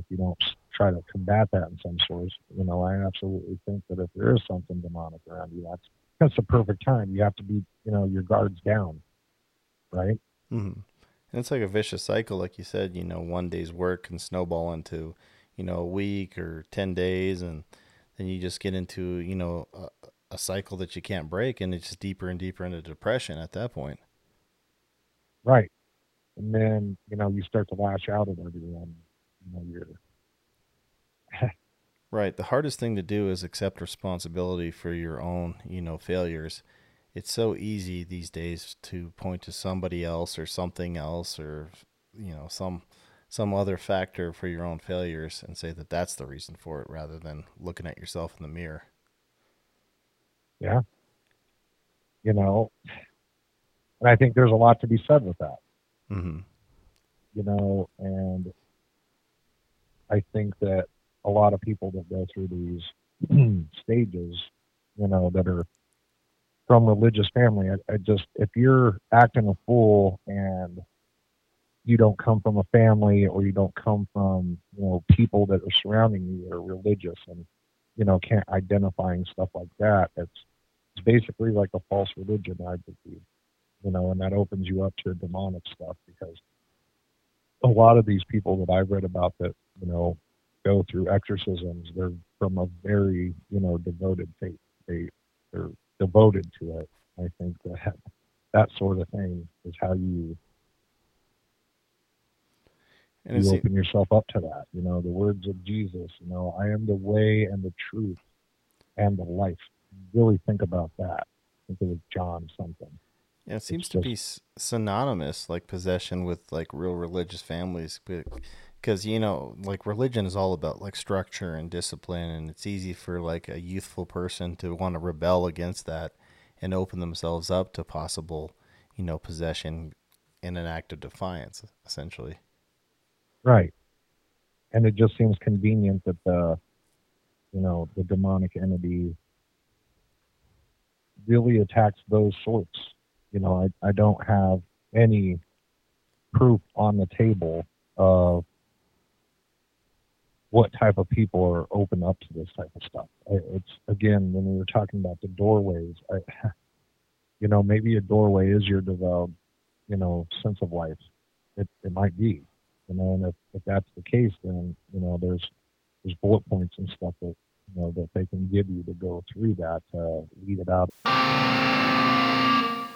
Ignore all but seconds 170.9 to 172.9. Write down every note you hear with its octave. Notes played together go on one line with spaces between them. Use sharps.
A#3 C4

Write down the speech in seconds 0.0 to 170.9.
if you don't try to combat that in some sorts, you know, I absolutely think that if there is something demonic around you, that's that's the perfect time. You have to be, you know, your guards down, right? Mm-hmm. And it's like a vicious cycle, like you said. You know, one day's work can snowball into, you know, a week or ten days, and then you just get into, you know, a, a cycle that you can't break, and it's just deeper and deeper into depression at that point. Right, and then you know you start to lash out at everyone. You know, you're right. The hardest thing to do is accept responsibility for your own, you know, failures it's so easy these days to point to somebody else or something else or you know some some other factor for your own failures and say that that's the reason for it rather than looking at yourself in the mirror. Yeah. You know, and I think there's a lot to be said with that. Mm-hmm. You know, and I think that a lot of people that go through these stages, you know, that are from religious family, I, I just if you're acting a fool and you don't come from a family or you don't come from you know people that are surrounding you that are religious and you know can't identify and stuff like that it's it's basically like a false religion i believe you know and that opens you up to demonic stuff because a lot of these people that i've read about that you know go through exorcisms they're from a very you know devoted faith. They they're devoted to it i think that that sort of thing is how you and you open yourself up to that. You know, the words of Jesus, you know, I am the way and the truth and the life. Really think about that. Think of John something. Yeah, it seems it's to just, be synonymous, like possession, with like real religious families. Because, you know, like religion is all about like structure and discipline. And it's easy for like a youthful person to want to rebel against that and open themselves up to possible, you know, possession in an act of defiance, essentially. Right. And it just seems convenient that the, you know, the demonic entity really attacks those sorts. You know, I, I don't have any proof on the table of what type of people are open up to this type of stuff. It's again when we were talking about the doorways. I, you know, maybe a doorway is your developed, you know, sense of life. It it might be, you know, and if, if that's the case, then you know there's there's bullet points and stuff that you know that they can give you to go through that to weed it out